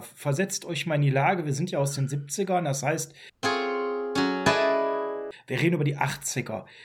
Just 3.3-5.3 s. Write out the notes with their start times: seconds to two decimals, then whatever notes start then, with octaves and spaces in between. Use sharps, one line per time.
3.43 C4 F4 G#4 C#5
4.15 F#3 C#4
4.46 E4 G#4 B4 D5 D#5 A5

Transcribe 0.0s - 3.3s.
Versetzt euch mal in die Lage, wir sind ja aus den 70ern, das heißt,